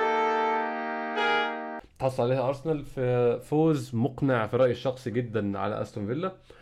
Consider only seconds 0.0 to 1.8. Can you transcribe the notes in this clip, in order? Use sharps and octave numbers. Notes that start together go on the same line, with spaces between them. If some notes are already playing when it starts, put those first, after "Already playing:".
Already playing: A#3 D#4 G4 A4
G#4 A#4